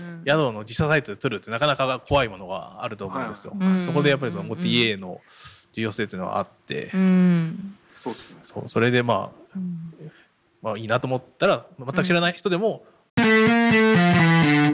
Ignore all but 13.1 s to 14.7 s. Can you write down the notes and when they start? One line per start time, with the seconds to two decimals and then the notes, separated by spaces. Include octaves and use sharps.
13.18 A#3
13.24 A3
13.47 A#3
13.71 A3
13.95 F3
14.14 F3
14.20 E3
14.43 D3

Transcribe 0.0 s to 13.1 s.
宿の自社サイトで取るってなかなか怖いものがあると思うんですよ。はいそこでやっぱりそのうん OTA の 重要性っていうのはあって、うん。そうですね。そうそれでまあ、まあいいなと思ったら全く知らない人でも、